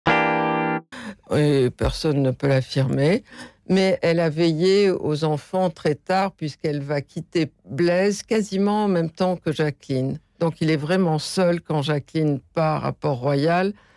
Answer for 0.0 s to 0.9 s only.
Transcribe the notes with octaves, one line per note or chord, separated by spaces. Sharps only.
E3 A#3 D4 G4